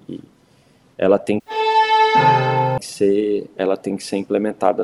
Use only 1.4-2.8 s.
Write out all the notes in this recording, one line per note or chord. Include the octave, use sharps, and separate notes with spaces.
A4
C3 D#3 C4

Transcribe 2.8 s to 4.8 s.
que ser, ela tem que ser implementada